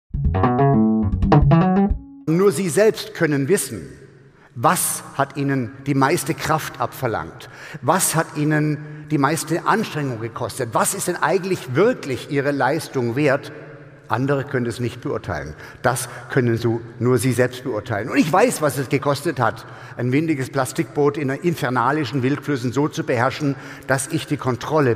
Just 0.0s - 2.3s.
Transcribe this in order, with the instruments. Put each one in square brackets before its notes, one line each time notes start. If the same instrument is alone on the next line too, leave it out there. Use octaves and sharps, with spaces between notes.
[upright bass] C#3
E2
F#2
B2
C#3
A2
F#2
F#2
G2
D3
C#3
E3
F#3
G3
C#4